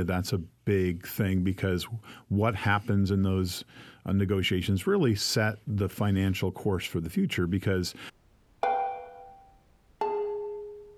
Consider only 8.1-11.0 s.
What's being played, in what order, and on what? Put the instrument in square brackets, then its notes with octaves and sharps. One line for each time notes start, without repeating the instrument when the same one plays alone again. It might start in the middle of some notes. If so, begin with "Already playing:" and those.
[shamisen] B4 F5 [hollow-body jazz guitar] G5
[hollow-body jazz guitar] G#4 [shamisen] A5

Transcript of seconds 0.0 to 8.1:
That's a big thing because what happens in those uh, negotiations really set the financial course for the future because